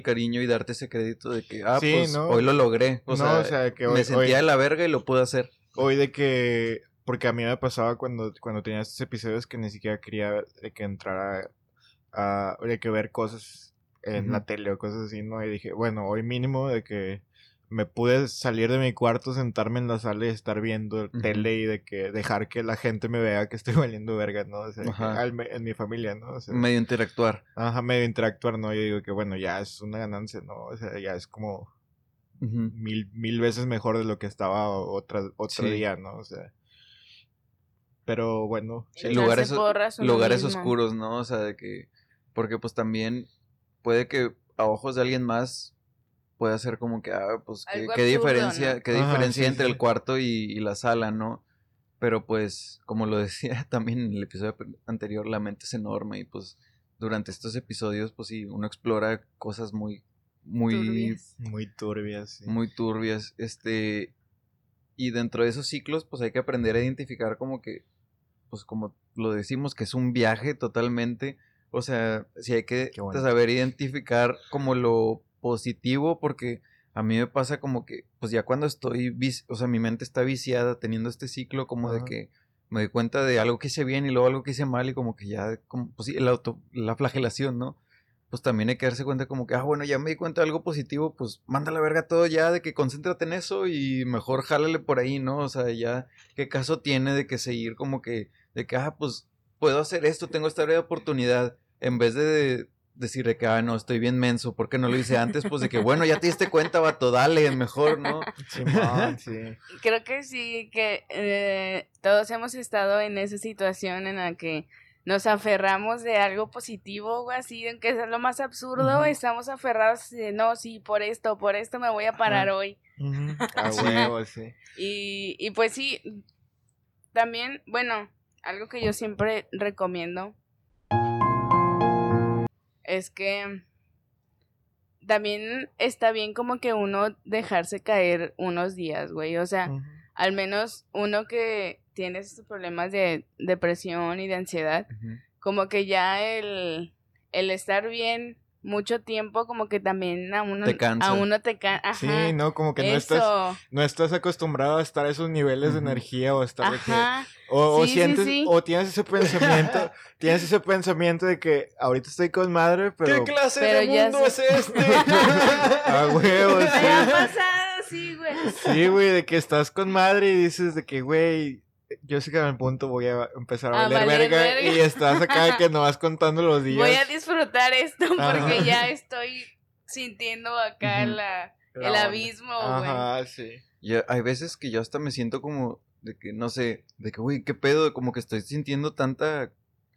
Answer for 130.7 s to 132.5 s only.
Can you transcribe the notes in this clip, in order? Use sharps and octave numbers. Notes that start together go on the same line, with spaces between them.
A#2 G#5
C2 C6
F3 C6
A#3 G#5
A#2